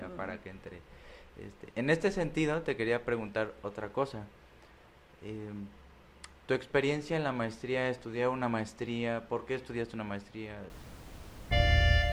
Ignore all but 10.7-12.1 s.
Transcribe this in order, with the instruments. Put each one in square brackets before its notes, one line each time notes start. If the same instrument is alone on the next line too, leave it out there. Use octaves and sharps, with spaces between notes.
[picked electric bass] D#1 A1 [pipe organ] D5 F5